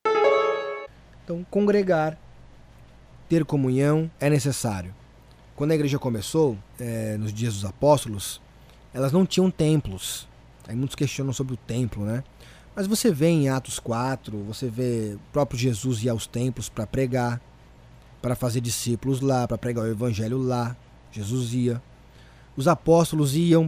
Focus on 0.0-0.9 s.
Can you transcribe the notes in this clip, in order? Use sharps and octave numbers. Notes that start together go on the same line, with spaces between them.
A4
G#4
C#5